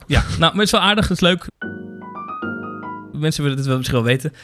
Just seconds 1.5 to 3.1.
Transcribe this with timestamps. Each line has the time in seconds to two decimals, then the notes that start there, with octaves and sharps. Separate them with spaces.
1.61 G#1 G#2 F#3 A#3 F#6
2.02 B5
2.15 D6
2.28 D#6
2.42 G#1 G#2 F#3 A#3 F6
2.63 D#6
2.83 B5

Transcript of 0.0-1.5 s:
Ja, nou, maar het is wel aardig, het is leuk.